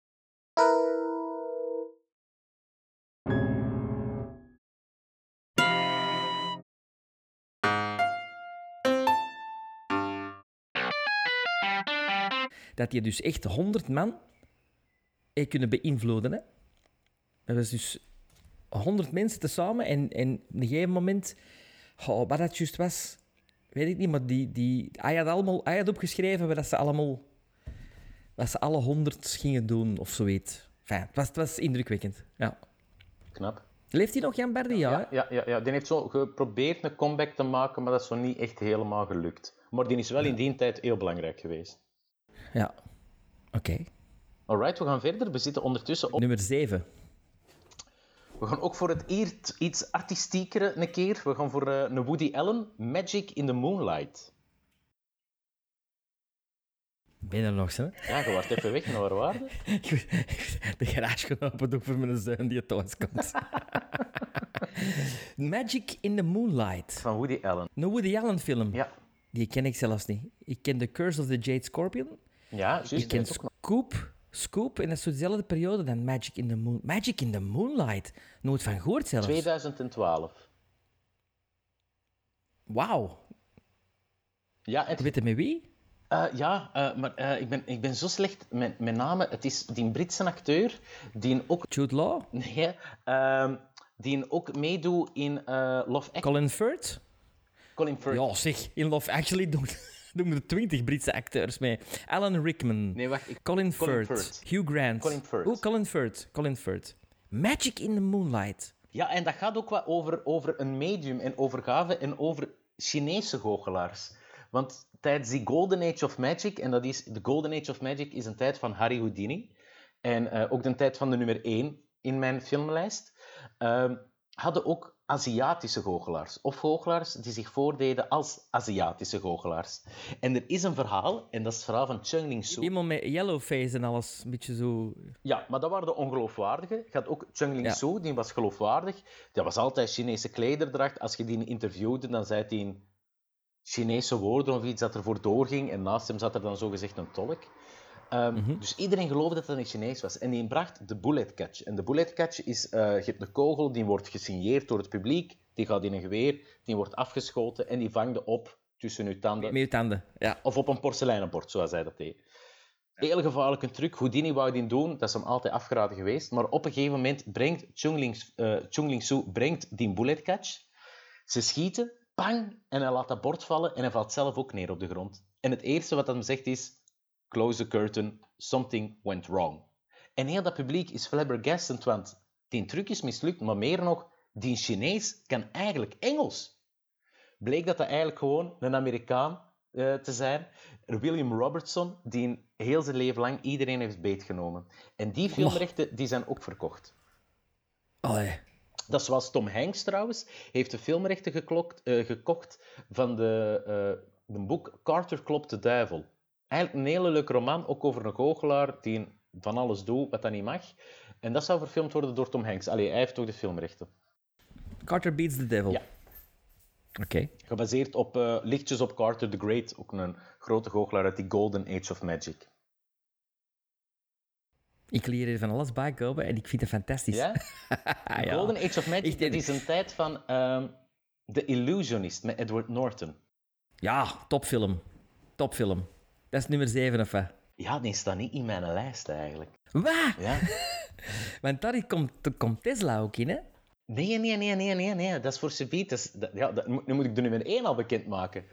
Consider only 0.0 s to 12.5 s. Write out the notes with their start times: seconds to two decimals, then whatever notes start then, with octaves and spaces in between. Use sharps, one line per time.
0.57 E4 A#4 B4
3.26 E1 A1 D2 C3 G#3 G#6
5.58 C3 F3 D#4 F5 B5
7.64 G#2
7.99 F5
8.85 C4
9.07 A5
9.90 G2
10.76 B1
10.91 D5
11.07 G#5
11.26 B4
11.46 F5
11.62 G3
11.88 D4
12.08 G3
12.31 C4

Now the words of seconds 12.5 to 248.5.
dat je dus echt 100 man heeft kunnen beïnvloeden. Hè. Dat was dus 100 mensen tezamen en, en op een gegeven moment, oh, wat dat juist was, weet ik niet, maar die, die, hij, had allemaal, hij had opgeschreven wat ze allemaal, wat ze alle 100 gingen doen of zoiets. Enfin, het, was, het was indrukwekkend. Ja. Knap. Leeft hij nog, Jan Bardi? Ja, Ja, ja, ja, ja, die heeft zo geprobeerd een comeback te maken, maar dat is zo niet echt helemaal gelukt. Maar die is wel in die tijd heel belangrijk geweest. Ja. Oké. Alright, we gaan verder. We zitten ondertussen op... Nummer 7. We gaan ook voor het eert iets artistiekere een keer. We gaan voor eh, een Woody Allen, Magic in the Moonlight. Ben je er nog, hè? Ja, je even weg, naar waar we? De garage gaan open doen voor mijn zoon die thuis komt. Magic in the Moonlight. Van Woody Allen. Een Woody Allen film. Ja, Die ken ik zelfs niet. Ik ken The Curse of the Jade Scorpion. ja juist. Ik ken Scoop. Scoop, en dat is zo dezelfde periode dan Magic in the Moon. Magic in the Moonlight. Nooit van gehoord zelfs. 2012. Wauw. Ja, het, Weet je met wie? eh, ja eh, maar eh, ik, ben, ik ben zo slecht met, met namen. Het is die Britse acteur die ook, Jude Law? nee, ehm, die ook meedoet in Love Act. Colin Firth? Colin Firth. Ja, zeg, in Love Actually doen, er twintig Britse acteurs mee. Alan Rickman. Nee, wacht. Ik, Colin, Colin Firth. Firth. Hugh Grant. Colin Firth. Oh, Colin Firth. Colin Firth. Magic in the Moonlight. Ja, en dat gaat ook wat over, over een medium en overgave en over Chinese goochelaars. Want tijdens die Golden Age of Magic, en dat is, de Golden Age of Magic is een tijd van Harry Houdini, en eh, ook de tijd van de nummer 1 in mijn filmlijst, ehm, hadden ook Aziatische goochelaars. Of goochelaars die zich voordeden als Aziatische goochelaars. En er is een verhaal, en dat is het verhaal van Chung Ling Soo. Iemand met yellowface en alles. Een beetje zo... Ja, maar dat waren de ongeloofwaardige. Je had ook Chung Ling Ja. Soo, die was geloofwaardig. Dat was altijd Chinese klederdracht. Als je die interviewde, dan zei hij in Chinese woorden of iets dat ervoor doorging. En naast hem zat er dan zogezegd een tolk. Ehm, Dus iedereen geloofde dat dat een Chinees was. En die bracht de bullet catch. En de bullet catch is, eh, je hebt een kogel, die wordt gesigneerd door het publiek. Die gaat in een geweer, die wordt afgeschoten en die vangde op tussen uw tanden. Met je tanden. Ja. Of op een porseleinen bord, zoals hij dat deed. Heel gevaarlijke truc. Houdini wou die doen, dat is hem altijd afgeraden geweest. Maar op een gegeven moment brengt Chung Ling, eh, Chung Ling Soo brengt die bullet catch. Ze schieten, pang, en hij laat dat bord vallen en hij valt zelf ook neer op de grond. En het eerste wat hij zegt is, close the curtain, something went wrong. En heel dat publiek is flabbergasted, want die truc is mislukt, maar meer nog, die Chinees kan eigenlijk Engels bleek dat dat eigenlijk gewoon een Amerikaan eh, te zijn. William Robertson, die heel zijn leven lang iedereen heeft beetgenomen. En die filmrechten die zijn ook verkocht. Allee. Dat is zoals Tom Hanks trouwens, heeft de filmrechten geklokt, eh, gekocht van de, eh, de boek Carter klopt de duivel. Eigenlijk een hele leuke roman, ook over een goochelaar die van alles doet wat dat niet mag. En dat zou verfilmd worden door Tom Hanks. Allee, hij heeft ook de filmrechten. Carter beats the devil. Ja. Oké. Gebaseerd op eh, lichtjes op Carter the Great, ook een grote goochelaar uit die Golden Age of Magic. Ik leer hier van alles bij komen en ik vind het fantastisch. Ja? Ja. Golden Age of Magic, dat is een tijd van ehm The Illusionist met Edward Norton. Ja, topfilm. Topfilm. Dat is nummer 7 of wat? Ja, die staat niet in mijn lijst eigenlijk. Wat? Ja? Want daar komt, komt Tesla ook in, hè? Nee, nee, nee, nee, nee, nee. Dat is voor Subiet. Dat is- dat- ja, dat, nu moet ik de nummer 1 al bekendmaken.